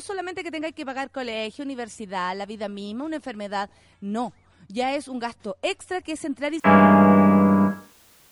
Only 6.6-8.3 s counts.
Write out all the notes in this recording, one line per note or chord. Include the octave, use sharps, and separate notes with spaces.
G2 E3 G#3 A#3 C#4 E4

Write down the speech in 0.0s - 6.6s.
es solamente que tengáis que pagar colegio, universidad, la vida misma, una enfermedad, no, ya es un gasto extra que es entrar y